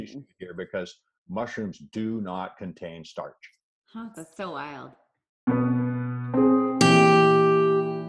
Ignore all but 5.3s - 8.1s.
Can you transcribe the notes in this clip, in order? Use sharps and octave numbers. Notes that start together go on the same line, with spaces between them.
B2 B3 B4
C4 G#4
A#2 E3 G4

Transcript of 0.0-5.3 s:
issue here because mushrooms do not contain starch. Huh, that's so wild.